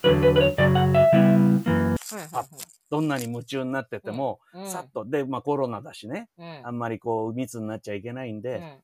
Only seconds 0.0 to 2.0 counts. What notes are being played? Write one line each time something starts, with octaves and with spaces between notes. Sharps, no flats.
E2 D3 F#3 B4
B4
B4
C#5
F#2 C#3 F#3 D5
F#5
E5
C#3 G3 B3 E4
F#2 E3 A#3